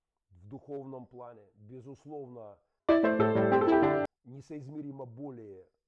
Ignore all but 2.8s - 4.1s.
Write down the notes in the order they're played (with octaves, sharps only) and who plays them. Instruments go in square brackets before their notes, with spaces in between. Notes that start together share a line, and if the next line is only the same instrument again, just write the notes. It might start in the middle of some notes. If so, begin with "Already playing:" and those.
[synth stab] E4 [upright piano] D5
[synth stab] A3 [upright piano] C5
[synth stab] A2 [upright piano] A4
[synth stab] A2 [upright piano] G3
[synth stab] C4 [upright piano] G4
[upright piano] A4
[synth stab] E4 [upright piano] G4
[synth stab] D3 [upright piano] D4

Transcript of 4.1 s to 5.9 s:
несоизмеримо более